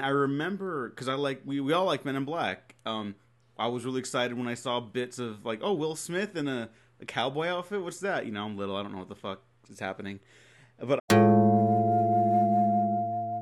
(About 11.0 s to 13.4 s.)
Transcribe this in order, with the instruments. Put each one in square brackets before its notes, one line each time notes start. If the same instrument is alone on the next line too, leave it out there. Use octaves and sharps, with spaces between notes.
[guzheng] A2 [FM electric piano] G#3 F4 [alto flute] F5